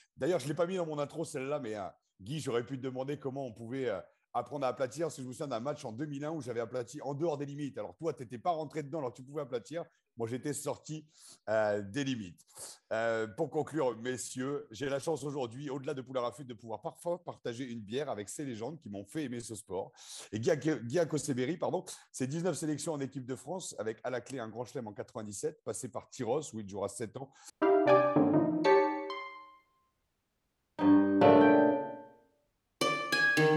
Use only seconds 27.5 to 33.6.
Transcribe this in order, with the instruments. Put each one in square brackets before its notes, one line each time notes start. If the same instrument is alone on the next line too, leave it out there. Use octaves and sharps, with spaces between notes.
[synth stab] D#4 E4 G4 F5
C3 D4 D5 G5 G#5 D6
G#2 D3 D#3 A#3 C4 C#4
A#2 E3 F3 D#4
D#4 G4 C#5 A5 B6 C#7
C6
[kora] G2 D#4
A#2 C#3 A3 D4
G5
[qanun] D5
G#5
D#3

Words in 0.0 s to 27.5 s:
D'ailleurs, je ne l'ai pas mis dans mon intro, celle-là, mais euh, Guy, j'aurais pu te demander comment on pouvait euh, apprendre à aplatir. Si je me souviens d'un match en 2001 où j'avais aplati en dehors des limites. Alors toi, tu n'étais pas rentré dedans, alors tu pouvais aplatir. Moi, j'étais sorti euh, des limites. Euh, pour conclure, messieurs, j'ai la chance aujourd'hui, au-delà de Poulain Rafut, de pouvoir parfois partager une bière avec ces légendes qui m'ont fait aimer ce sport. Et Guy Akoseberi, pardon, c'est 19 sélections en équipe de France, avec à la clé un grand chelem en 97, passé par Tyros, où il jouera 7 ans